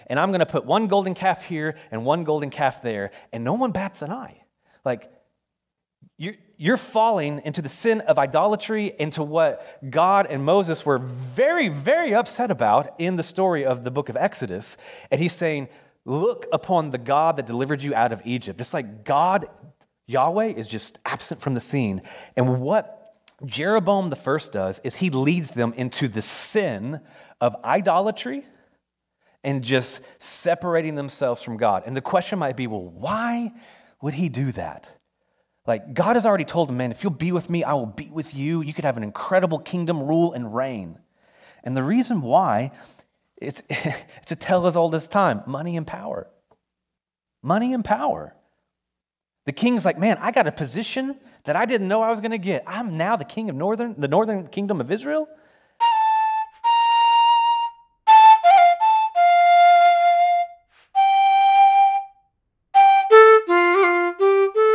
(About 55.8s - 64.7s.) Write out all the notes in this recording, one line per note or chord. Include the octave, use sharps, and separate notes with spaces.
A#5
A5
A#5
A5
F5
G5
F5
A5
F5
G5
G5
A4
F4
G4
F4
G4
A4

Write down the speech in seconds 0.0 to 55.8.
And I'm going to put one golden calf here and one golden calf there, and no one bats an eye. Like, you're, you're falling into the sin of idolatry, into what God and Moses were very, very upset about in the story of the book of Exodus. And he's saying, Look upon the God that delivered you out of Egypt. Just like God, Yahweh, is just absent from the scene. And what Jeroboam the first does is he leads them into the sin of idolatry and just separating themselves from God. And the question might be well, why would he do that? Like, God has already told him, man, if you'll be with me, I will be with you. You could have an incredible kingdom rule and reign. And the reason why, it's, it's a tell us all this time money and power. Money and power. The king's like, man, I got a position that I didn't know I was going to get. I'm now the king of northern, the northern kingdom of Israel.